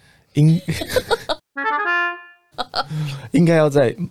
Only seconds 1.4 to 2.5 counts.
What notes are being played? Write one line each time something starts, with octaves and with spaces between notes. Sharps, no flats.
C#4
A4
D4
G#4
F4